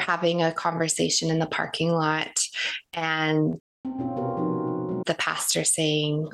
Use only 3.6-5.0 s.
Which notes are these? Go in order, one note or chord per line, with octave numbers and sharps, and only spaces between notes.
C4
B2 C#4 F4
C3 B3 C4 G4 A#4
F3 D#4 F#4
F3
F#3 G#3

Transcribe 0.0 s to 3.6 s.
having a conversation in the parking lot and